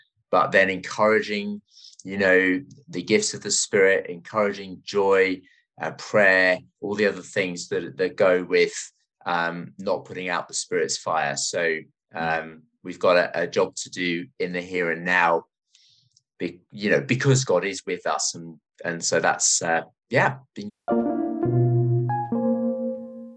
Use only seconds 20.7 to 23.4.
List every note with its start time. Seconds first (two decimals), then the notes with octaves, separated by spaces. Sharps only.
20.88 A#3 F4 D5 F5
21.06 D4 E4
21.43 B2 F4
22.09 G#5
22.32 A#3 C5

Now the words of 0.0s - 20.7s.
but then encouraging, you know, the gifts of the Spirit, encouraging joy, uh, prayer, all the other things that that go with um, not putting out the Spirit's fire. So um, we've got a, a job to do in the here and now be, you know, because God is with us, and and so that's uh, yeah, been